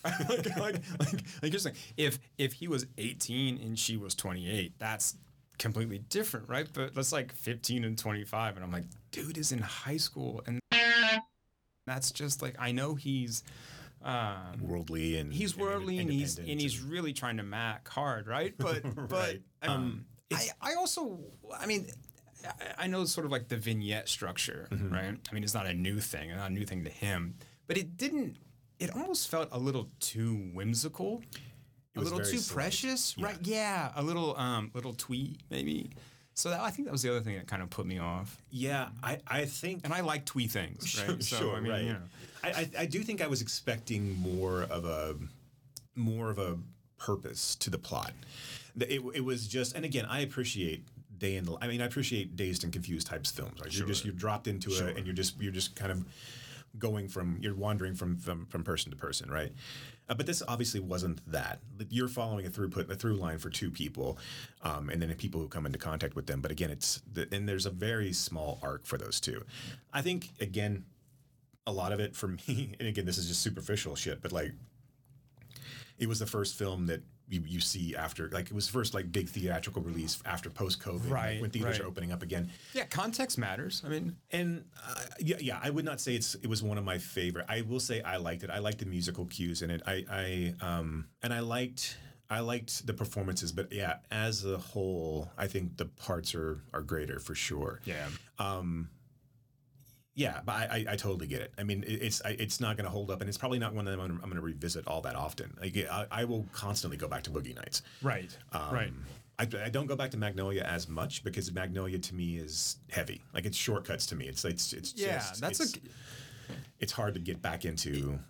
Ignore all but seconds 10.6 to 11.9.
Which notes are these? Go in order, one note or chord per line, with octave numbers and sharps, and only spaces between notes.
A#3
A3